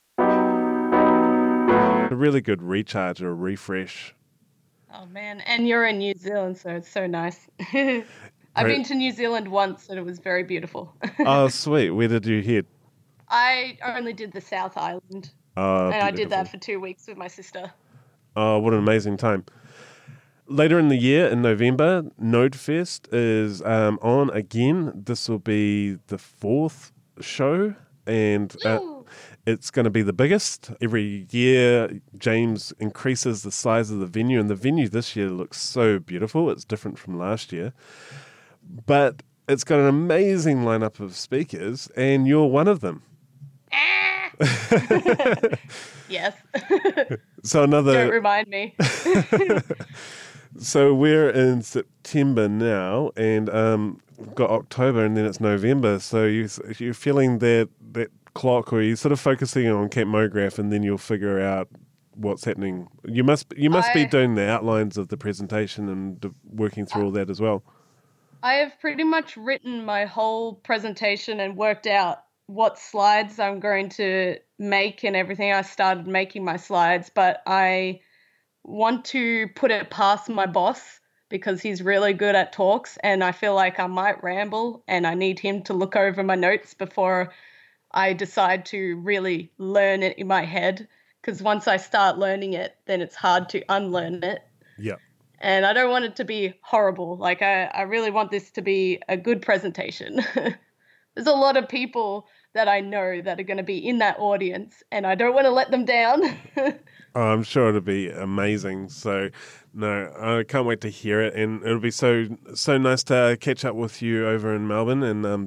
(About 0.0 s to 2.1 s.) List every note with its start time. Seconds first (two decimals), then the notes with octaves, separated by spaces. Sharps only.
0.18 F#3 B3 D#4 G4
0.92 F#3 B3 D#4 G4
1.68 A2 F#3 B3 F#4 B4